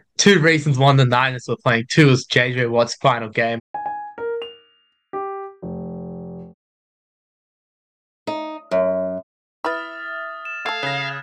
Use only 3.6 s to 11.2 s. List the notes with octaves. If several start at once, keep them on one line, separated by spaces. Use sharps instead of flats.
G#5
G#5
A#4
F7
G4
F1
D#4
F#2
E4 B4 E5 D#6 F6 A6
E7
A3 A4 F5 G#6
C#3 F#6 A#6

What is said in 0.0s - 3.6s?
two reasons. One, the Niners were playing. Two was JJ Watt's final game.